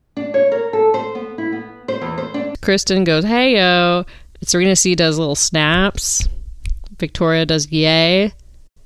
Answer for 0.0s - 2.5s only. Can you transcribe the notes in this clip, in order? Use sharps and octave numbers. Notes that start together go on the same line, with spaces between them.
D4
C#5
A#4
A4
C5
B3
E4
B3
C5
E2
C5
D4